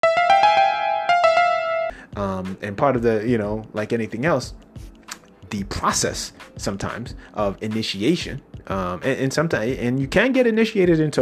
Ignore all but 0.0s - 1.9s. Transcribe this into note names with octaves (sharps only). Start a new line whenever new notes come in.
E5
F5
G5
G#5
G5
F5
E5
F5